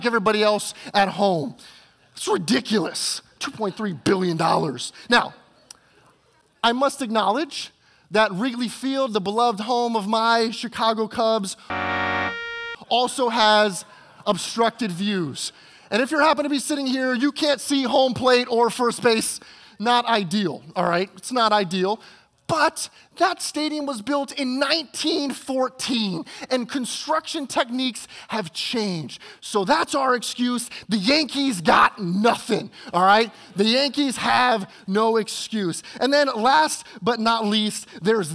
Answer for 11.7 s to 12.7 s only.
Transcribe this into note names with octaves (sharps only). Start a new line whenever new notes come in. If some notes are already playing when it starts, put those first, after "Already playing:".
Already playing: F#2 F#3 A#3 D4
A#4